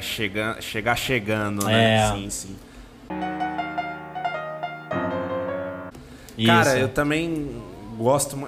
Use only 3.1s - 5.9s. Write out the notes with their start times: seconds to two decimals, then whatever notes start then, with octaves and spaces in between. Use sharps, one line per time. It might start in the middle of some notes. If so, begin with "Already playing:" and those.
Already playing: D#2 D#3 F#3
3.22 F#5
3.40 F#5
3.58 F5
3.78 F5
4.15 F#5
4.25 F5
4.34 D#5
4.63 F5
4.91 G#1 F#2 F3 D#5
5.10 C5
5.29 C5
5.48 C#5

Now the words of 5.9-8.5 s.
Cara, eu também gosto.